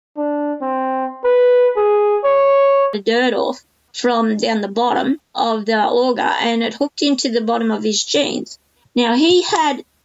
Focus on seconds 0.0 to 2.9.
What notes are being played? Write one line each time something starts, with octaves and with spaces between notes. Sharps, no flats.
D4
C4
B4
G#4
C#5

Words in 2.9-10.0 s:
of dirt off from down the bottom of the auger, and it hooked into the bottom of his jeans. Now he had